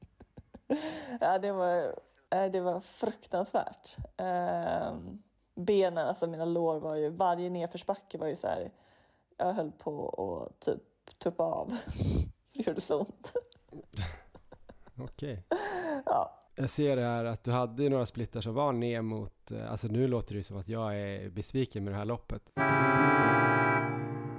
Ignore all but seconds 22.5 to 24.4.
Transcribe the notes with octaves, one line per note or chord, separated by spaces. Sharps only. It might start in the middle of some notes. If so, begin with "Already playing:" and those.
C#3 C#4 E4 G4
C#3
C3
C#3
D3
A#2